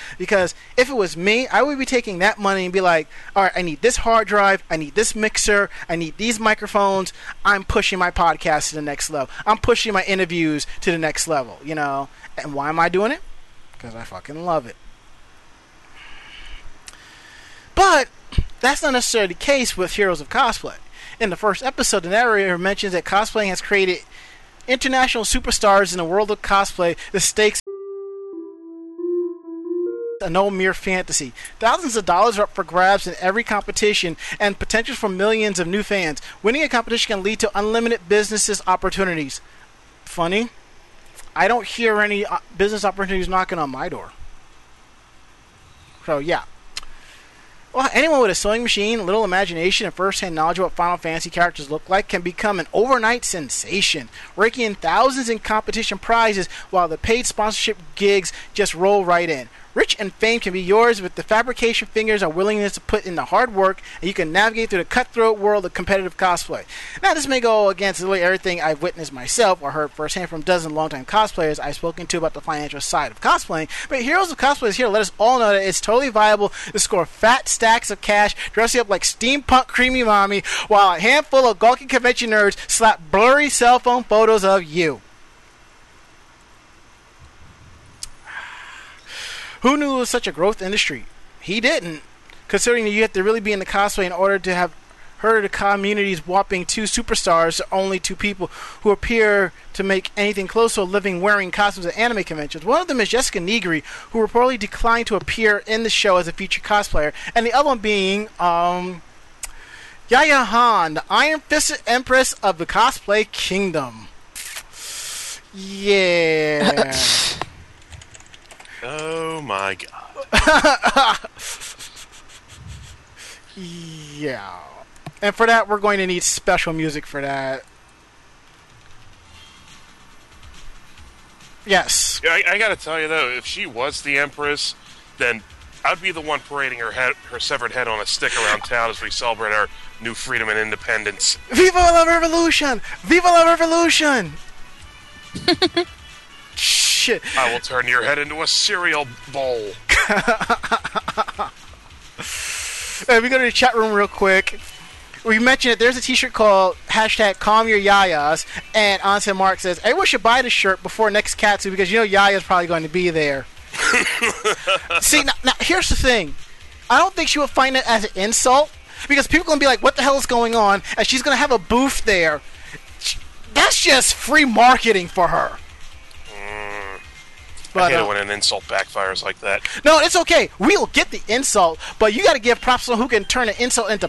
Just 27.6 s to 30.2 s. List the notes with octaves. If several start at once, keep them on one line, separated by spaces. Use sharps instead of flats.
G4
E4
F4
E4
E4
F4
A#4